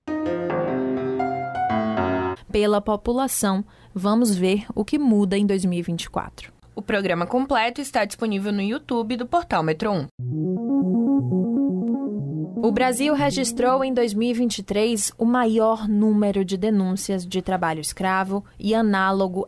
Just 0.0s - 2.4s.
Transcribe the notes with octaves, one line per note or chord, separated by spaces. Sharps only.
D#4
F3
G#1
C3
C3
F5
F#5
A2
F#2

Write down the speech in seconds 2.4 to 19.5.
pela população. Vamos ver o que muda em 2024. O programa completo está disponível no YouTube do portal Metro 1. O Brasil registrou em 2023 o maior número de denúncias de trabalho escravo e análogo